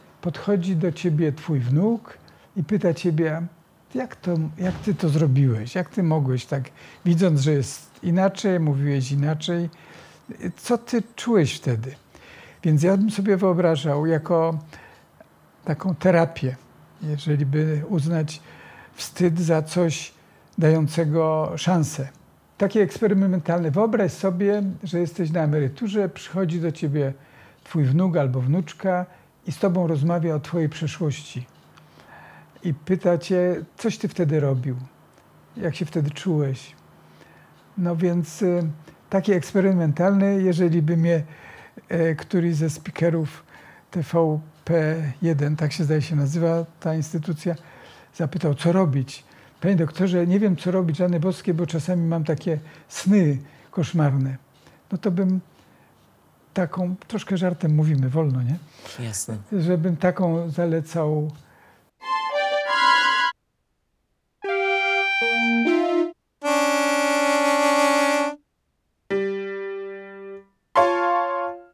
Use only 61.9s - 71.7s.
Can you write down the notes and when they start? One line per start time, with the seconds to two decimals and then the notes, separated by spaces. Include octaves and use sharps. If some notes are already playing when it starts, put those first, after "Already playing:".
62.03 A5 C6
62.33 D5 G5
62.68 B5 C6 F6 F#6 G#6
64.44 G4 F5 G5
65.21 A#3
65.65 D#4 F4 E5
66.44 C#4 D4
69.10 G3
70.76 F4 C#5 F5 A5 C6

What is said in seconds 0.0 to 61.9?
Podchodzi do ciebie twój wnuk i pyta ciebie, jak, to, jak ty to zrobiłeś? Jak ty mogłeś tak, widząc, że jest inaczej, mówiłeś inaczej, co ty czułeś wtedy? Więc ja bym sobie wyobrażał jako taką terapię, jeżeli by uznać wstyd za coś dającego szansę. Takie eksperymentalne. Wyobraź sobie, że jesteś na emeryturze, przychodzi do ciebie twój wnuk albo wnuczka i z tobą rozmawia o twojej przeszłości i pyta cię, coś ty wtedy robił, jak się wtedy czułeś. No więc y, taki eksperymentalny, jeżeli by mnie y, któryś ze speakerów TVP1, tak się zdaje się nazywa ta instytucja, zapytał, co robić. Panie doktorze, nie wiem, co robić, żadne boskie, bo czasami mam takie sny koszmarne. No to bym taką, troszkę żartem mówimy, wolno, nie? Jasne. Żebym taką zalecał E,